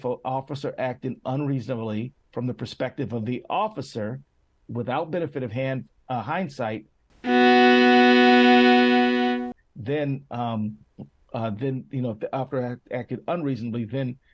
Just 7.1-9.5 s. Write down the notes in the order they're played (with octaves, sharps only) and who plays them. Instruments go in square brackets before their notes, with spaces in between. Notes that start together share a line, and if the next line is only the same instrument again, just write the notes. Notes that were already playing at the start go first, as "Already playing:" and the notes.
[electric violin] B3 F#4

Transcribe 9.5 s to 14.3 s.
then um, uh, then you know if the officer acted unreasonably, then